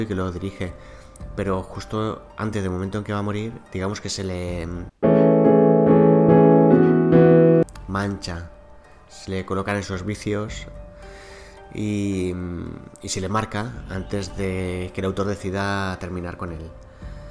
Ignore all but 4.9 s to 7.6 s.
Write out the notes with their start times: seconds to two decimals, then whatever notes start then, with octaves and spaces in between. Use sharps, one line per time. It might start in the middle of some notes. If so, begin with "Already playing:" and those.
5.03 E3 A3 C#4 G#4
5.45 E3 A3 C#4 G#4
5.86 E3 A3 C#4 G#4
6.28 E3 A3 C#4 G#4
6.70 E3 B3 F#4
7.12 E3 B3 F#4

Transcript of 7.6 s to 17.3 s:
mancha, se le colocan esos vicios y, se le marca antes de que el autor decida terminar con él.